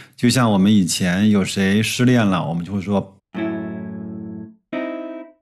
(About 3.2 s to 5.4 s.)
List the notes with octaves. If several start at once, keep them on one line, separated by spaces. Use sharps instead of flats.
F#2 A2 E4
C4 D#4 E4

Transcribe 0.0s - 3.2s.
就像我们以前有谁失恋了，我们就会说。